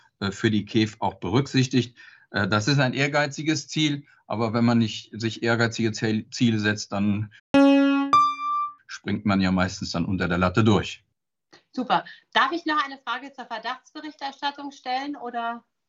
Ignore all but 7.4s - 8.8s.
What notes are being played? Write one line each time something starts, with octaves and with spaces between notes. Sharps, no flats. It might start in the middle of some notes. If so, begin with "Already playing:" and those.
C#4
D6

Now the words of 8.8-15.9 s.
springt man ja meistens dann unter der Latte durch. Super. Darf ich noch eine Frage zur Verdachtsberichterstattung stellen oder